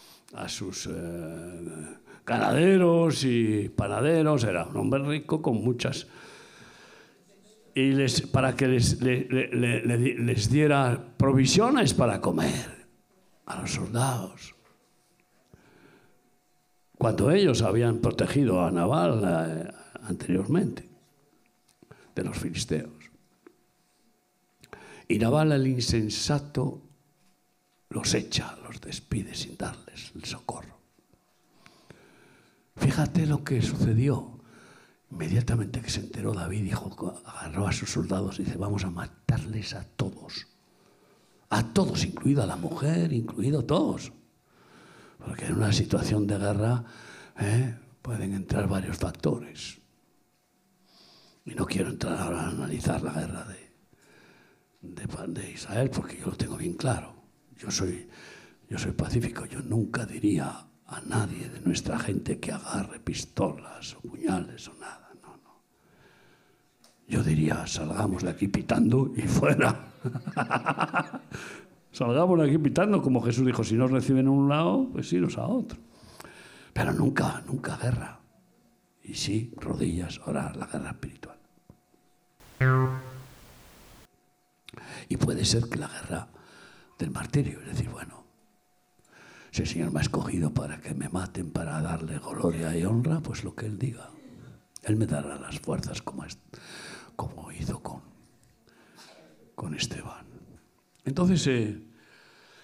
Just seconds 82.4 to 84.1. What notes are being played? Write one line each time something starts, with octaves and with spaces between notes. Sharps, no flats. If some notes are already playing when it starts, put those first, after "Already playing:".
C3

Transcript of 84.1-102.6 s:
Y puede ser que la guerra del martirio, es decir, bueno, si el Señor me ha escogido para que me maten, para darle gloria y honra, pues lo que Él diga. Él me dará las fuerzas como, como hizo con, con Esteban. Entonces, eh,